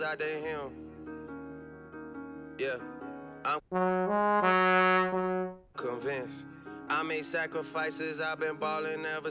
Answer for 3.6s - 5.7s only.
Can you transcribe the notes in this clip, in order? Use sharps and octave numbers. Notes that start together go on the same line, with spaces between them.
F#3
G#3
F#3
F#3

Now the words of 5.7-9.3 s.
convinced. I made sacrifices, I've been ballin' ever